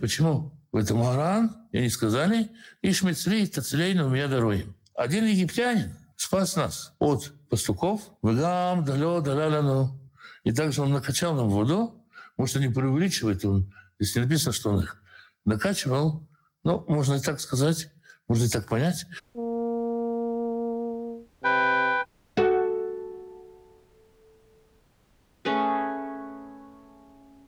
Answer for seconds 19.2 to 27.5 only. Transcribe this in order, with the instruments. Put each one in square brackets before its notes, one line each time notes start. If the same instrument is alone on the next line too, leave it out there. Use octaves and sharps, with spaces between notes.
[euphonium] A#3
[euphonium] C3 [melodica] B4 G5
[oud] F#4 A4
[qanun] A3 C#4 G#4 B4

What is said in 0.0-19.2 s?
Почему? В этом Аран, и они сказали, Ишмецли, Тацелейну, меня дороем. Один египтянин спас нас от пастухов. Вегам, далё, даляляну. И также он накачал нам воду. Может, они преувеличивают. Он, здесь не написано, что он их накачивал. Ну, можно и так сказать, можно и так понять.